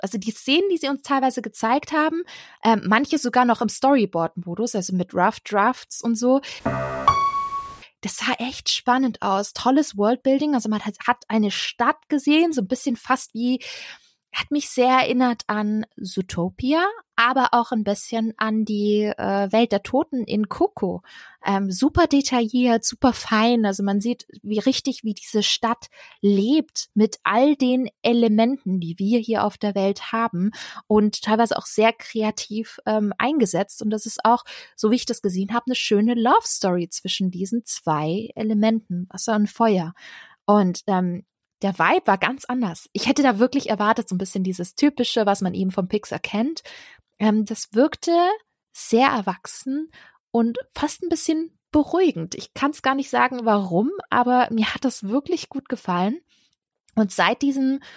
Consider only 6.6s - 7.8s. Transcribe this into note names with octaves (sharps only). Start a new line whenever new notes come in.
C2
C#6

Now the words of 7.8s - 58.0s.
das sah echt spannend aus. Tolles Worldbuilding, also man hat, hat eine Stadt gesehen, so ein bisschen fast wie hat mich sehr erinnert an Zootopia, aber auch ein bisschen an die äh, Welt der Toten in Coco. Ähm, super detailliert, super fein. Also man sieht, wie richtig, wie diese Stadt lebt mit all den Elementen, die wir hier auf der Welt haben und teilweise auch sehr kreativ ähm, eingesetzt. Und das ist auch, so wie ich das gesehen habe, eine schöne Love Story zwischen diesen zwei Elementen, Wasser und Feuer. Und ähm, der Vibe war ganz anders. Ich hätte da wirklich erwartet, so ein bisschen dieses typische, was man eben vom Pixar kennt. Ähm, das wirkte sehr erwachsen und fast ein bisschen beruhigend. Ich kann es gar nicht sagen, warum, aber mir hat das wirklich gut gefallen. Und seit diesem